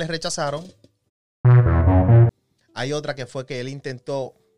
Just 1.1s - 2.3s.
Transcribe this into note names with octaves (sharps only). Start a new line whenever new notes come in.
B2
E2
F#2
A#2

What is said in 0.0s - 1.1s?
le rechazaron.